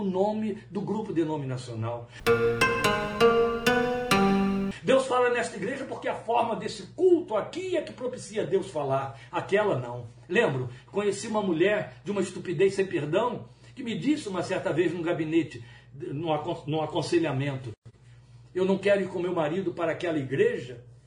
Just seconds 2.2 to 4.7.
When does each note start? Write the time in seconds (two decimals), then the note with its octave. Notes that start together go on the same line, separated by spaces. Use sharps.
2.26 A#2
2.61 C5
2.84 G#3
3.20 A#3
3.66 B3
4.11 G3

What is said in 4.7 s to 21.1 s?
Deus fala nesta igreja porque a forma desse culto aqui é que propicia Deus falar, aquela não. Lembro, conheci uma mulher de uma estupidez sem perdão que me disse uma certa vez num gabinete, num aconselhamento: Eu não quero ir com meu marido para aquela igreja